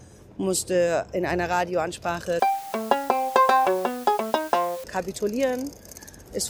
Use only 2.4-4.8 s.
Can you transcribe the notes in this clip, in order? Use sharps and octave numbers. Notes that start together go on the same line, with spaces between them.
G5
A3
C#4
C4
C5
C4
F#3
B3
G#4
A3
D#4
F3